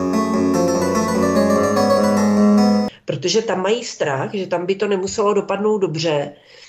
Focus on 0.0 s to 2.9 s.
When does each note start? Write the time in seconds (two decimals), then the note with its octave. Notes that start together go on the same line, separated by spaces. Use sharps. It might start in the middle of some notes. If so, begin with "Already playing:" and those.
Already playing: F#2 G#4
0.13 A3
0.34 F#2
0.54 F3 A4
0.68 A4
0.75 F#2
0.82 B4
0.95 A3 A4
1.08 B4
1.15 F#2
1.23 D5
1.35 G#3 C#5
1.50 D5
1.56 G#2
1.63 D5
1.76 B3 C#5
1.90 C#5
1.97 G#2
2.04 B4
2.17 G#3 A4
2.37 G#2
2.58 B3